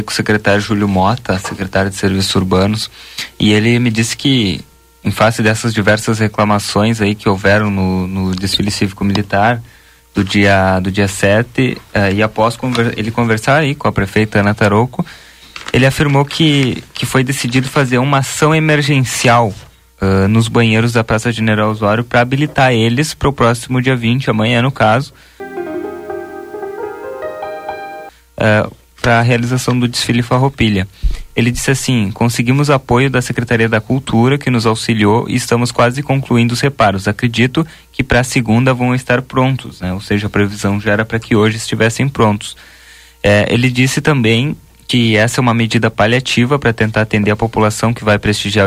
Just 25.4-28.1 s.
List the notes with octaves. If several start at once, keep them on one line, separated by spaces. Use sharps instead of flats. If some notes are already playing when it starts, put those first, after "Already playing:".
Already playing: F2 G#3 G4
F4
D#4
F4
G#4
G4
G#4
G4
A#4
G#4
C5
D#5
G5
G5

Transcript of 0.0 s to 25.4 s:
com o secretário Júlio Mota, secretário de Serviços Urbanos, e ele me disse que, em face dessas diversas reclamações aí que houveram no, no desfile cívico-militar do dia, do dia 7, uh, eh, e após conver ele conversar aí com a prefeita Ana Taroco, ele afirmou que, que foi decidido fazer uma ação emergencial uh, nos banheiros da Praça General Osório para habilitar eles para o próximo dia 20, amanhã no caso,